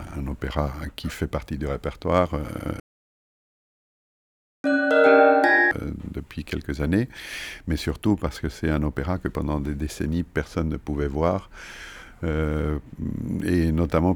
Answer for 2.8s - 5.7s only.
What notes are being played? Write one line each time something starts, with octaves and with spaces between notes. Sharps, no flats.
C#4 D5 F#6
A#4 D5 D#5 F6
C#4 D4 G4 G5
F4 G#5 G#6 A#6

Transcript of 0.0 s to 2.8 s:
un, opéra qui fait partie du répertoire